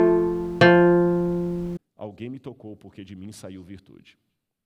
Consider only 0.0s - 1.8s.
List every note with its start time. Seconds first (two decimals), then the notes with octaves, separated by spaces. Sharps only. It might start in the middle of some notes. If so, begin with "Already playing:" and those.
Already playing: F3 A3
0.61 F3